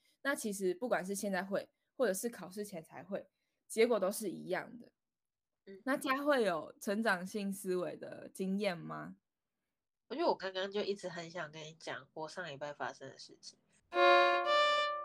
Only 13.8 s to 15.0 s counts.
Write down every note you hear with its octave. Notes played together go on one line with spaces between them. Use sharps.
F4 C#5
D5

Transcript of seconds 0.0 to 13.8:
那其实不管是现在会，或者是考试前才会，结果都是一样的。嗯，那佳慧有成长性思维的经验吗？因为我刚刚就一直很想跟你讲我上礼拜发生的事情。